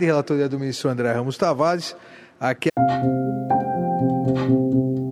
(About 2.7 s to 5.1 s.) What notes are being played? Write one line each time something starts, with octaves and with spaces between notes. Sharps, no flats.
C3 F5
C3
G#3
G#3 G5
F3
C3
C3
C3
C3